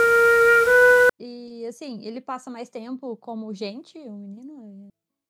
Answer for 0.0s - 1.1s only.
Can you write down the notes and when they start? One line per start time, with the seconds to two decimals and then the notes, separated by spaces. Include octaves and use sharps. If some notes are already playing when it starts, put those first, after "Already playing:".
Already playing: A#4
0.65 B4